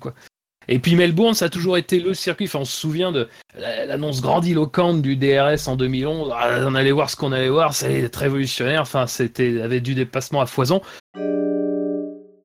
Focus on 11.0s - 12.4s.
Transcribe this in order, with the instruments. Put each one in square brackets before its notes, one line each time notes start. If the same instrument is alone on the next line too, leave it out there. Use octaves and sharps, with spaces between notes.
[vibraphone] F#3 D4 G4 G#4 D5 D#5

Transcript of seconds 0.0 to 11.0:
quoi. Et puis Melbourne, ça a toujours été le circuit. Enfin, on se souvient de la- l'annonce grandiloquente du DRS en 2011. Ah, on allait voir ce qu'on allait voir, c'est très révolutionnaire. Enfin, c'était avait du dépassement à foison.